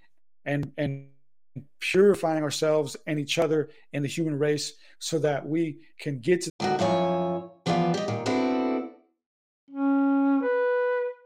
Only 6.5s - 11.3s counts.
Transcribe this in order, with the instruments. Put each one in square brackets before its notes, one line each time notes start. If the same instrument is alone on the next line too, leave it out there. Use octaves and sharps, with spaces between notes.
[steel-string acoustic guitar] D2 D#3 F#4
F#2 F3 E4 C#5 G#5
E3 F3 B3 B4 D5 F5
G4 D#5
A#2 D#3
B3 C4 D4 E4 F#4 A4
[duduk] C#4
B4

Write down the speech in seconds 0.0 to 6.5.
and and purifying ourselves and each other and the human race so that we can get to